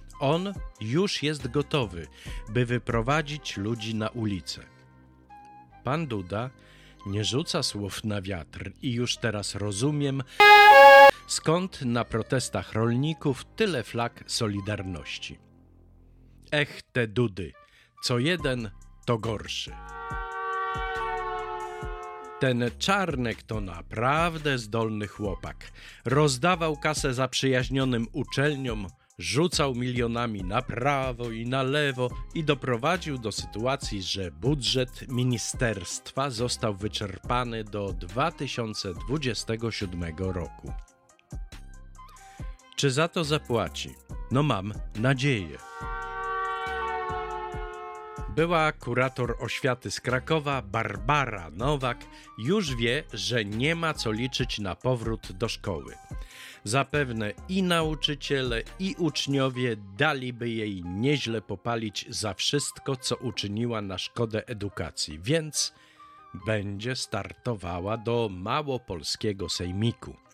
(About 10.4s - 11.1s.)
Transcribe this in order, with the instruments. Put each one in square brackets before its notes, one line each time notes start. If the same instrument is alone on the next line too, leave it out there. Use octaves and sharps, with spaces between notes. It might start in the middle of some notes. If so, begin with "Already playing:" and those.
Already playing: [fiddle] G#4 [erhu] G#5
[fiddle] C#5